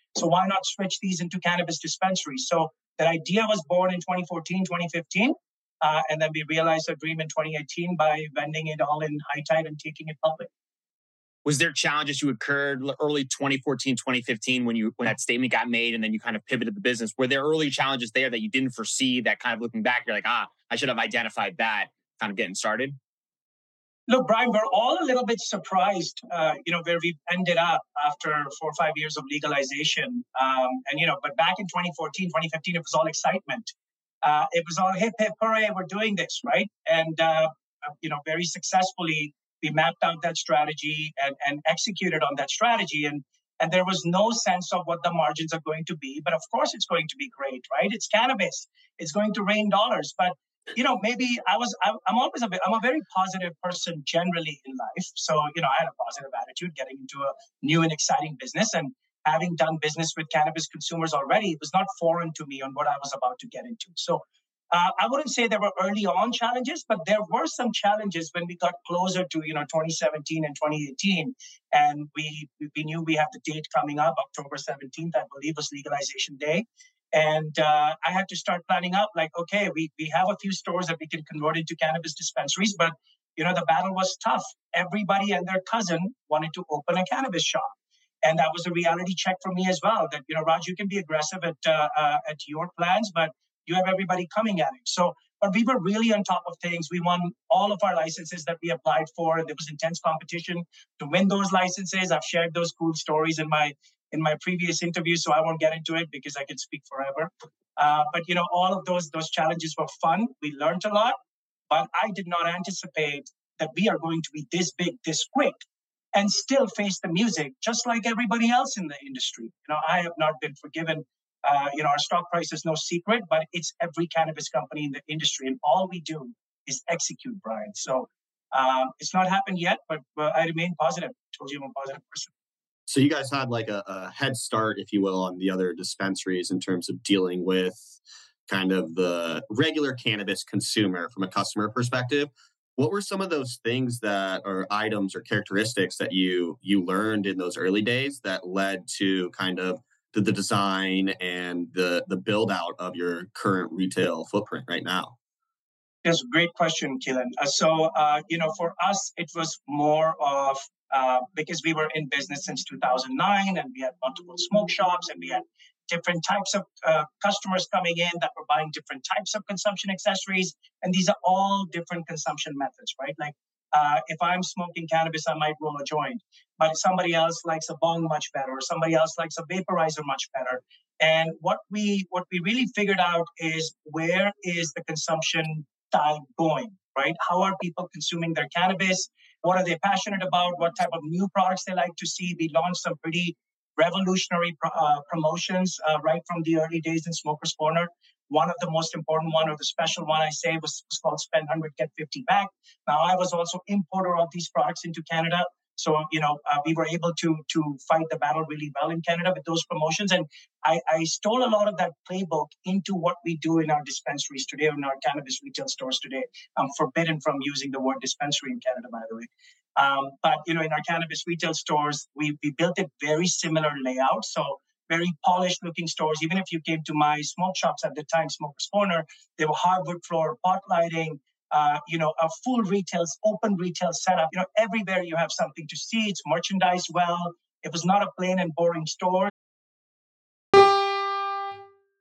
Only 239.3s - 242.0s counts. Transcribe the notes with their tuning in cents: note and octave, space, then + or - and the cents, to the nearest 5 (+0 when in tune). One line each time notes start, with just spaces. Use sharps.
G4 +15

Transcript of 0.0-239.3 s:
So why not switch these into cannabis dispensaries? So that idea was born in 2014, 2015. Uh, and then we realized our dream in 2018 by vending it all in high tide and taking it public was there challenges you occurred early 2014 2015 when you when that statement got made and then you kind of pivoted the business were there early challenges there that you didn't foresee that kind of looking back you're like ah i should have identified that kind of getting started look brian we're all a little bit surprised uh, you know where we ended up after four or five years of legalization um, and you know but back in 2014 2015 it was all excitement uh, it was all hip hip hooray we're doing this right and uh, you know very successfully we mapped out that strategy and, and executed on that strategy. And, and there was no sense of what the margins are going to be. But of course, it's going to be great, right? It's cannabis. It's going to rain dollars. But you know, maybe I was, I, am always a bit, I'm a very positive person generally in life. So, you know, I had a positive attitude getting into a new and exciting business and having done business with cannabis consumers already, it was not foreign to me on what I was about to get into. So uh, I wouldn't say there were early on challenges, but there were some challenges when we got closer to you know 2017 and 2018, and we we knew we have the date coming up, October 17th, I believe, was legalization day, and uh, I had to start planning out like, okay, we we have a few stores that we can convert into cannabis dispensaries, but you know the battle was tough. Everybody and their cousin wanted to open a cannabis shop. And that was a reality check for me as well. That you know, Raj, you can be aggressive at uh, uh at your plans, but you have everybody coming at it. So, but we were really on top of things. We won all of our licenses that we applied for, and there was intense competition to win those licenses. I've shared those cool stories in my in my previous interview, so I won't get into it because I could speak forever. Uh, but you know, all of those those challenges were fun. We learned a lot, but I did not anticipate that we are going to be this big, this quick, and still face the music just like everybody else in the industry. You know, I have not been forgiven uh, you know, our stock price is no secret, but it's every cannabis company in the industry, and all we do is execute, Brian. So um, it's not happened yet, but uh, I remain positive. I told you I'm a positive person. So you guys had like a, a head start, if you will, on the other dispensaries in terms of dealing with kind of the regular cannabis consumer from a customer perspective. What were some of those things that or items or characteristics that you you learned in those early days that led to kind of the, the design and the the build out of your current retail footprint right now? that's a great question, Kellen. Uh, so, uh, you know, for us, it was more of uh, because we were in business since 2009 and we had multiple smoke shops and we had different types of uh, customers coming in that were buying different types of consumption accessories. And these are all different consumption methods, right? Like uh, if I'm smoking cannabis, I might roll a joint, but somebody else likes a bong much better, or somebody else likes a vaporizer much better. And what we what we really figured out is where is the consumption style going, right? How are people consuming their cannabis? What are they passionate about? What type of new products they like to see? We launched some pretty revolutionary uh, promotions uh, right from the early days in Smokers Corner. One of the most important one or the special one I say was, was called Spend 100, Get 50 Back. Now, I was also importer of these products into Canada. So, you know, uh, we were able to to fight the battle really well in Canada with those promotions. And I, I stole a lot of that playbook into what we do in our dispensaries today, in our cannabis retail stores today. I'm forbidden from using the word dispensary in Canada, by the way. Um, but, you know, in our cannabis retail stores, we, we built a very similar layout. So very polished looking stores. Even if you came to my smoke shops at the time, Smokers Corner, they were hardwood floor, pot lighting, uh, you know, a full retail, open retail setup. You know, everywhere you have something to see. It's merchandised well. It was not a plain and boring store.